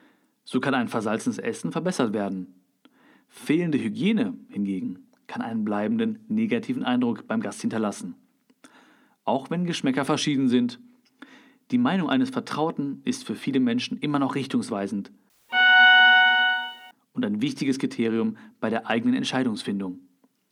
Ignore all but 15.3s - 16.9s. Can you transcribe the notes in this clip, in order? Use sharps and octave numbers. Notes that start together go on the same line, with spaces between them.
F#5 A#5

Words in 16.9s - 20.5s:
und ein wichtiges Kriterium bei der eigenen Entscheidungsfindung.